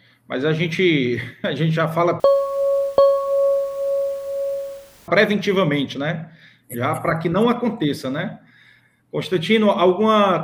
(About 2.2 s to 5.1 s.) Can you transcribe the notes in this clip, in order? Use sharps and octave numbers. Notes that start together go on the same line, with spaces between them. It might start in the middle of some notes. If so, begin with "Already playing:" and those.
C#5
C#5